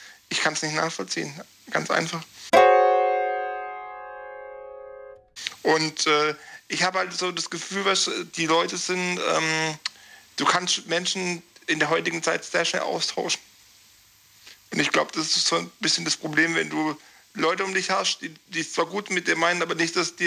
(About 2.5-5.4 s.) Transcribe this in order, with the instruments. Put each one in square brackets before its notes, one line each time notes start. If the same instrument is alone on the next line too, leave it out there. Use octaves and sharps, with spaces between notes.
[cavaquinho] E4 F#4 [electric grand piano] G#4 C5 C#5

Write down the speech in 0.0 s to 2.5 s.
ich kann es nicht nachvollziehen. Ganz einfach.